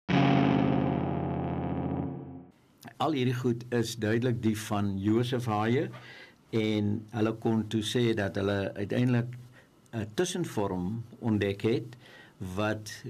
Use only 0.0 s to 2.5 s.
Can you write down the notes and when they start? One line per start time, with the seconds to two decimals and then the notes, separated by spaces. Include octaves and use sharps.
0.10 F2 C#3